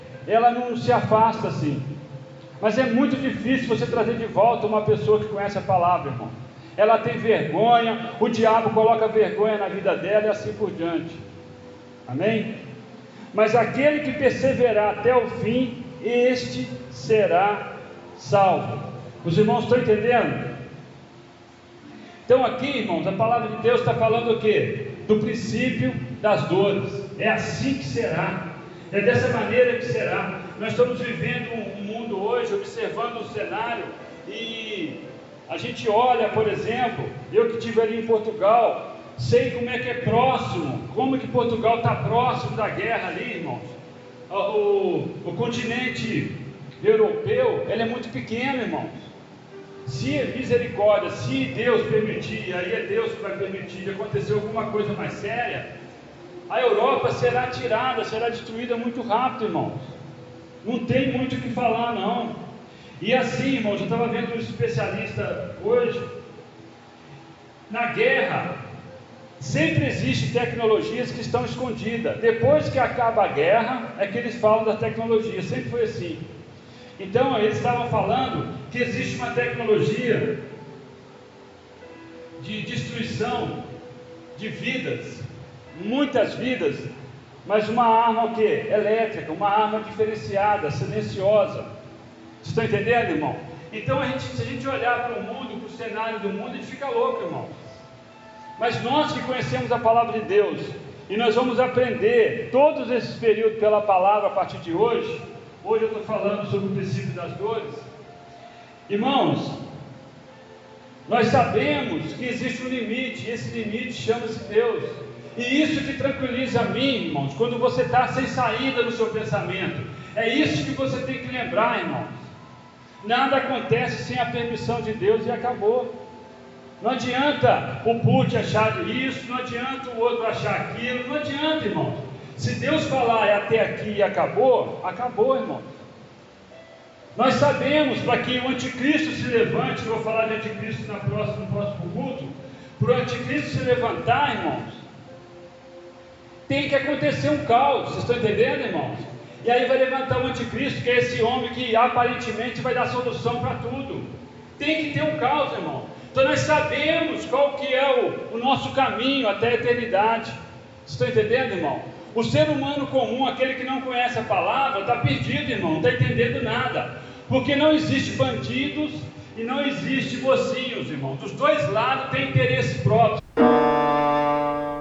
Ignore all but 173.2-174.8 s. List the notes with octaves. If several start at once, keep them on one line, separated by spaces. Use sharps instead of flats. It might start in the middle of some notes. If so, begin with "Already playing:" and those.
D3 B3 D#4 A#4